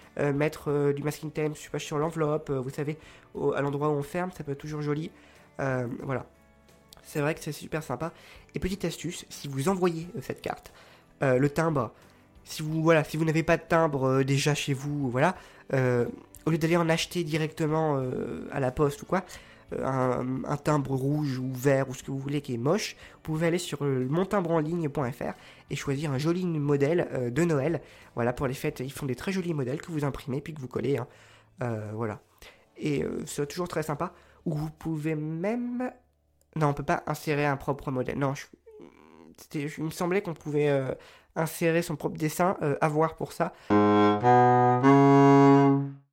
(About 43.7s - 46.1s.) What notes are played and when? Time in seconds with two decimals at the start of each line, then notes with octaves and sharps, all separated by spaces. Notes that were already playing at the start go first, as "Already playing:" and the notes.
Already playing: G#2
44.22 B2
44.83 C#3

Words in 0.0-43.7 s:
euh, mettre euh, du masking tape sur l'enveloppe, vous savez, à l'endroit où on ferme, ça peut être toujours joli. voilà. C'est vrai que c'est super sympa. Et petite astuce, si vous envoyez cette carte, le timbre, si vous voilà, si vous n'avez pas de timbre déjà chez vous, voilà, au lieu d'aller en acheter directement à la poste ou quoi, un, timbre rouge ou vert ou ce que vous voulez qui est moche, vous pouvez aller sur montimbreenligne.fr et choisir un joli modèle euh, de Noël. Voilà, pour les fêtes, ils font des très jolis modèles que vous imprimez puis que vous collez. Hein. Euh, voilà. Et euh, c'est toujours très sympa. Ou vous pouvez même... Non, on peut pas insérer un propre modèle. Non, je... il me semblait qu'on pouvait insérer son propre dessin, euh, avoir pour ça.